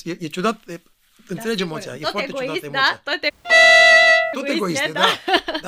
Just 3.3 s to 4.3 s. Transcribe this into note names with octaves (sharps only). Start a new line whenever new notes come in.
E5 F5